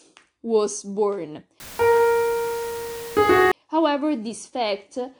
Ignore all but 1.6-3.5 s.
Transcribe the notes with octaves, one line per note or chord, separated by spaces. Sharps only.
A#4
G#4
F#4